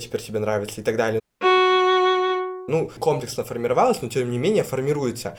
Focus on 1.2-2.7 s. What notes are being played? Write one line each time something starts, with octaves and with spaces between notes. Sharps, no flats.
F#4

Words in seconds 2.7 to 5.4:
Ну, комплексно формировалось, но тем не менее формируется.